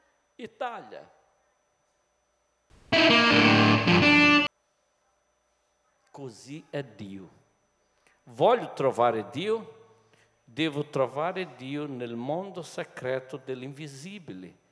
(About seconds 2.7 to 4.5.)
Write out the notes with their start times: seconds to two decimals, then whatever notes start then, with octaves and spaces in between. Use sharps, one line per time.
2.93 D#4 E4
3.10 A#3
3.30 A2 D4
3.88 G2 F3
4.02 D4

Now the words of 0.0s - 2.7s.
Italia.